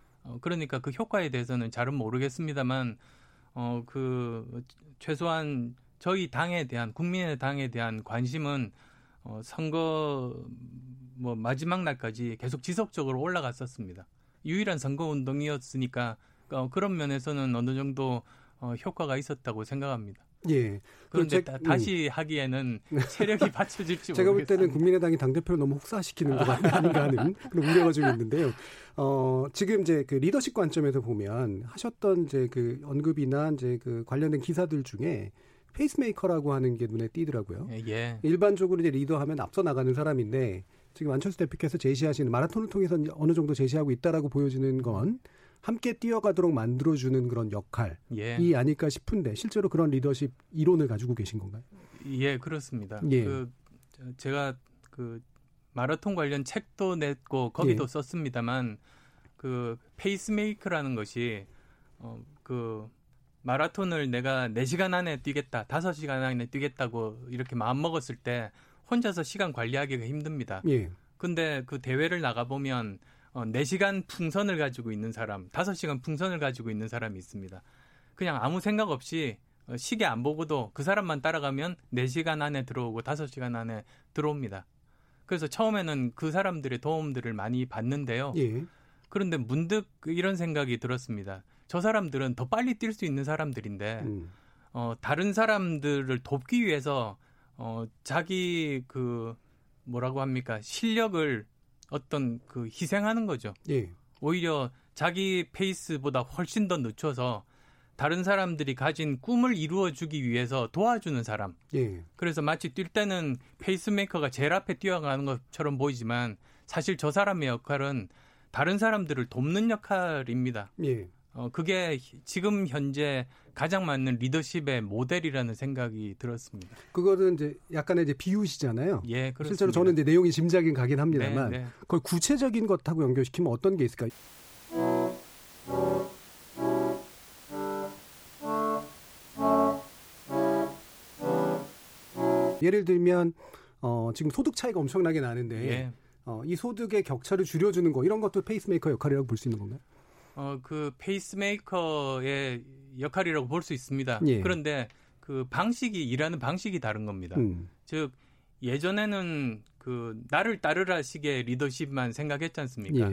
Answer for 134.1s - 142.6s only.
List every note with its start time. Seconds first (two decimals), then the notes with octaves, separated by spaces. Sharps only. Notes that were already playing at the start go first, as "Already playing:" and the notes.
134.70 B2 F#3 B3 E4
135.64 E2 B2 G3 C#4
136.56 B2 G3 C#4 E4
137.49 D3 G3 D4
138.41 D3 A3 D4
139.35 F#2 D3 A3 C#4
140.27 C#3 G3 C#4 E4
141.20 C#3 E3 G3 B3 D4
142.14 B2 F#3 C#4 E4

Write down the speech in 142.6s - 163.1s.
예를 들면 어, 지금 소득 차이가 엄청나게 나는데 예. 어, 이 소득의 격차를 줄여주는 거 이런 것도 페이스메이커 역할이라고 볼 수 있는 건가요? 어, 그 페이스메이커의 역할이라고 볼 수 있습니다. 예. 그런데 그 방식이 일하는 방식이 다른 겁니다. 음. 즉 예전에는 그 나를 따르라 식의 리더십만 생각했지 않습니까?